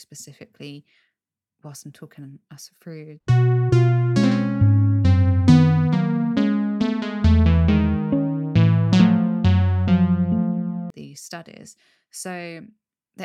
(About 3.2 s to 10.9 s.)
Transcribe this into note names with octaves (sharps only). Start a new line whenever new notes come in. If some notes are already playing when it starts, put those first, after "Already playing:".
B2 F#4
B2 F4
G#3 C#4
C4
C#4
G#2
F#2 C4
D#3 B3
F#3 A#3
G#3 C#4
A3 B3
G#3
E2 A3
E3
D#3 G#3
C#4
A2 E3
F#3
F3 A3
F#2 F#3
F3 F#3
A3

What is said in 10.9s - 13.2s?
the studies. So the